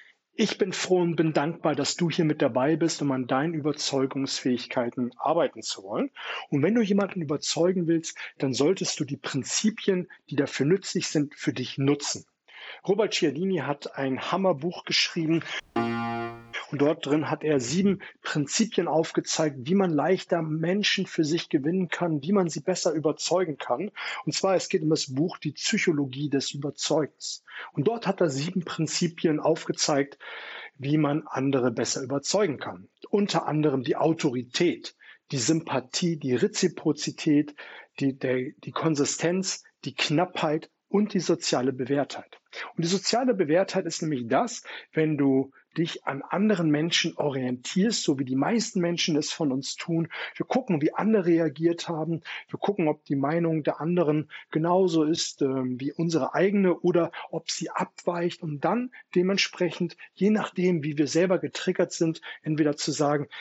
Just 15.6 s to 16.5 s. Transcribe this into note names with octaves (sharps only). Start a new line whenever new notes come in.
A#2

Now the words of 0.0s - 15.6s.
Ich bin froh und bin dankbar, dass du hier mit dabei bist, um an deinen Überzeugungsfähigkeiten arbeiten zu wollen. Und wenn du jemanden überzeugen willst, dann solltest du die Prinzipien, die dafür nützlich sind, für dich nutzen. Robert Cialdini hat ein Hammerbuch geschrieben